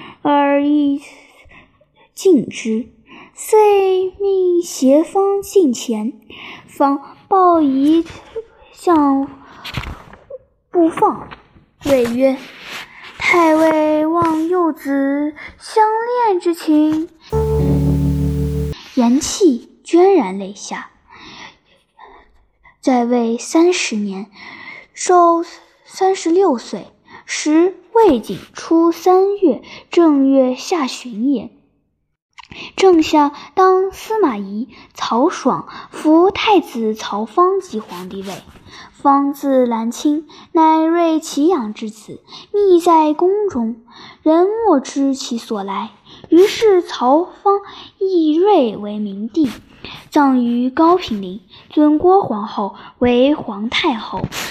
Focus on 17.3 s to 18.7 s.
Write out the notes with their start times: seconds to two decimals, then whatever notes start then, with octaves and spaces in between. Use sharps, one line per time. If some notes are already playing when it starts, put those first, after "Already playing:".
17.32 D2 A4
17.59 D3 F#3 C#4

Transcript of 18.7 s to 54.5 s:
言讫，涓然泪下。在位三十年，寿三十六岁，时魏景初三月正月下旬也。正下，当司马懿、曹爽扶太子曹芳即皇帝位。方字兰卿，乃睿其养之子，匿在宫中，人莫知其所来。于是曹芳以睿为明帝，葬于高平陵，尊郭皇后为皇太后，